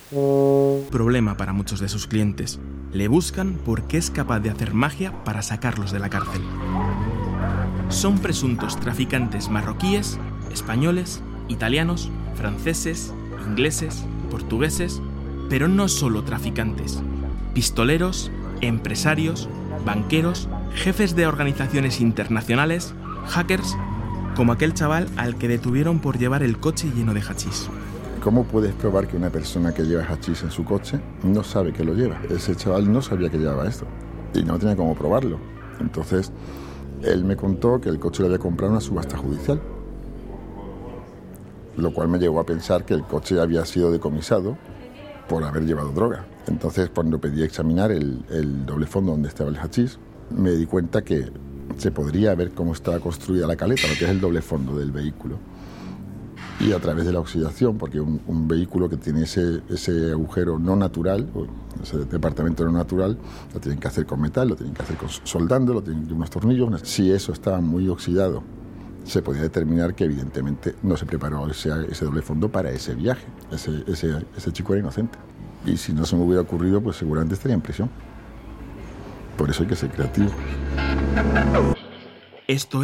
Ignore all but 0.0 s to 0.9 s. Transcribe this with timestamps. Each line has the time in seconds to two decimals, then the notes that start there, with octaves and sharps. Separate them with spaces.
0.13 C#3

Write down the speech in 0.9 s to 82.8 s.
problema para muchos de sus clientes. Le buscan porque es capaz de hacer magia para sacarlos de la cárcel. Son presuntos traficantes marroquíes, españoles, italianos, franceses, ingleses, portugueses, pero no solo traficantes. Pistoleros, empresarios, banqueros, jefes de organizaciones internacionales, hackers, como aquel chaval al que detuvieron por llevar el coche lleno de hachís. ¿Cómo puedes probar que una persona que lleva hachís en su coche no sabe que lo lleva? Ese chaval no sabía que llevaba esto y no tenía cómo probarlo. Entonces, él me contó que el coche lo había comprado en una subasta judicial, lo cual me llevó a pensar que el coche había sido decomisado por haber llevado droga. Entonces, cuando pedí examinar el, el doble fondo donde estaba el hachís, me di cuenta que se podría ver cómo estaba construida la caleta, lo que es el doble fondo del vehículo. Y a través de la oxidación, porque un, vehículo que tiene ese, ese agujero no natural, ese departamento no natural, lo tienen que hacer con metal, lo tienen que hacer con, soldando, lo tienen unos tornillos. Si eso estaba muy oxidado, se podía determinar que evidentemente no se preparó ese, ese doble fondo para ese viaje. Ese, ese, ese chico era inocente. Y si no se me hubiera ocurrido, pues seguramente estaría en prisión. Por eso hay que ser creativo. Esto